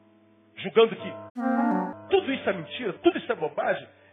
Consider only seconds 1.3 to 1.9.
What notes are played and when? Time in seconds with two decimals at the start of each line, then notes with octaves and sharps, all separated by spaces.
1.36 B3
1.40 A#3 C4
1.58 C#4
1.61 D4
1.71 F#3